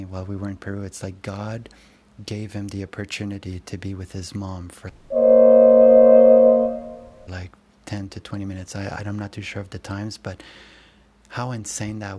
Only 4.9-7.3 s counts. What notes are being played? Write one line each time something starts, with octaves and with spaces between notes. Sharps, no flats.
A#3 C5 C#5 D#5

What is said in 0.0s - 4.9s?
while we were in peru it's like god gave him the opportunity to be with his mom for